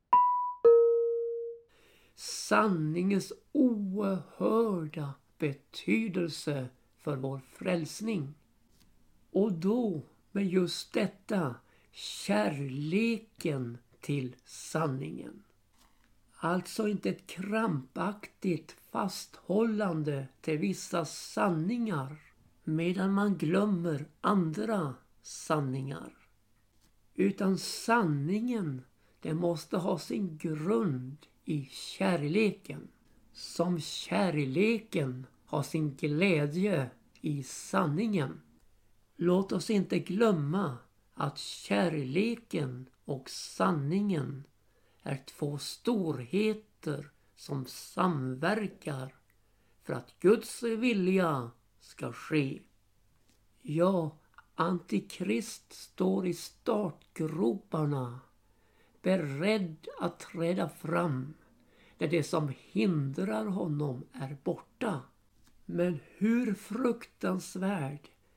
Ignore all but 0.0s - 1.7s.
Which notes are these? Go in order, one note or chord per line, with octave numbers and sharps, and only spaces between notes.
B5
A#4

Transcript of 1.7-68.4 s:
sanningens oerhörda betydelse för vår frälsning. Och då med just detta kärleken till sanningen. Alltså inte ett krampaktigt fasthållande till vissa sanningar medan man glömmer andra sanningar. Utan sanningen, den måste ha sin grund i kärleken. Som kärleken har sin glädje i sanningen. Låt oss inte glömma att kärleken och sanningen är två storheter som samverkar för att Guds vilja ska ske. Ja, Antikrist står i startgroparna beredd att träda fram när det som hindrar honom är borta. Men hur fruktansvärd